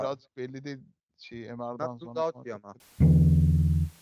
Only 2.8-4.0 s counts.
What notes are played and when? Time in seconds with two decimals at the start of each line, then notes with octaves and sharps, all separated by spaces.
3.00 E2 D3 E3